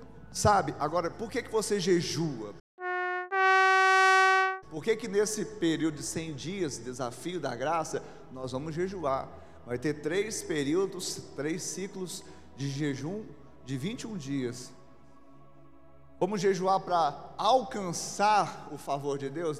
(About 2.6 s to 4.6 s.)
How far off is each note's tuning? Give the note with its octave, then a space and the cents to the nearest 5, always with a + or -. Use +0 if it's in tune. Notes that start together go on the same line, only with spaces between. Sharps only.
F#4 -40
F#4 +45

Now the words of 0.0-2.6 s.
Sabe, agora, por que, que você jejua?